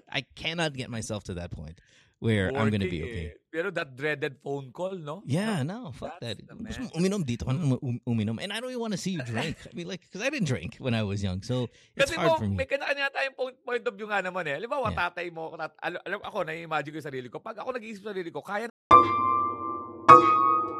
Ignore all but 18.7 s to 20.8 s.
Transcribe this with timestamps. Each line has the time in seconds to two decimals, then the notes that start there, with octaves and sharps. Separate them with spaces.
18.91 C6 D6
20.09 C#6 D#6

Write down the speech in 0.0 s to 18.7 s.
I cannot get myself to that point where I'm gonna be okay. Pero that dreaded phone call, no? Yeah, no, fuck That's that. Gusto mo uminom dito ka um- uminom. And I don't even want to see you drink. I mean, like, because I didn't drink when I was young. So, it's Kasi hard mo, for me. may kanya-kanya tayong point, point of view nga naman eh. Halimbawa, Yeah. tatay mo, tat, alam, alam, ako, nai-imagine ko yung sarili ko. Pag ako nag-iisip sa sarili ko, kaya